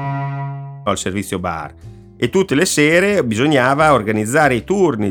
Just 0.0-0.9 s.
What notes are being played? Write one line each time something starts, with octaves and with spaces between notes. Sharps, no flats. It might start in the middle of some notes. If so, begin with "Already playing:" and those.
Already playing: C#3